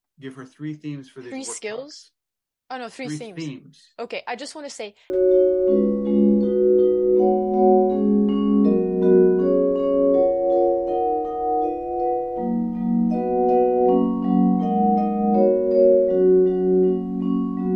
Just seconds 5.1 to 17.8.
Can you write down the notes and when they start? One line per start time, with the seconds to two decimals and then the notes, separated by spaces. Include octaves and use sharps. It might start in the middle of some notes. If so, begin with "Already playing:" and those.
Already playing: D#4 F#4 C#5
5.29 D#4 F#4 C#5
5.67 G#3 C#4 F4 B4
6.04 G#3 C#4 F4 B4
6.41 D#4 F#4 B4
6.78 D#4 F#4 B4
7.15 G#3 B3 F#4 C#5 F#5
7.53 G#3 B3 F#4 C#5 F#5
7.90 G#3 C#4 G#4
8.27 G#3 C#4 G#4
8.64 F#3 B3 F#4 A#4 D#5
9.02 F#3 B3 F#4 A#4 D#5
9.39 C#4 G#4 C#5
9.76 C#4 G#4 C#5
10.14 F4 A#4 C#5 F#5
10.50 F4 A#4 C#5 F#5
10.87 D#4 A#4 D#5 F#5
11.25 D#4 A#4 D#5 F#5
11.62 F4 B4 D#5 F#5
11.99 F4 B4 D#5 F#5
12.37 F#3 A#3 D#4
12.73 F#3 A#3 D#4
13.10 B3 F#4 B4 D#5 F#5
13.48 B3 F#4 B4 D#5 F#5
13.86 F#3 A#3 C#4
14.23 F#3 A#3 C#4
14.59 G#3 D#4 A#4 D#5 F#5
14.97 G#3 D#4 A#4 D#5 F#5
15.34 B3 F#4 A#4 C#5
15.71 B3 F#4 A#4 C#5
16.09 F#3 C#4 F#4
16.46 F#3 C#4 F#4
16.83 F#3 A#3 C#4
17.20 F#3 A#3 C#4
17.57 F#3 B3 F#4